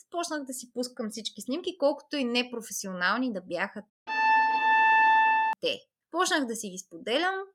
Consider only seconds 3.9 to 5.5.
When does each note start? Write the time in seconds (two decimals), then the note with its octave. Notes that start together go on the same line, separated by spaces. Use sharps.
4.08 A5
4.52 A5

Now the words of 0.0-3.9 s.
почнах да си пускам всички снимки, колкото и непрофесионални да бяха